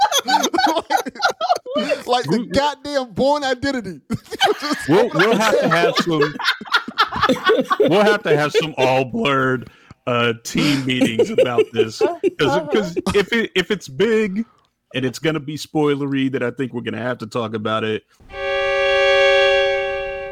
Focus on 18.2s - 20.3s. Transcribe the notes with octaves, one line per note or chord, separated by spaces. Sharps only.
G4 C#5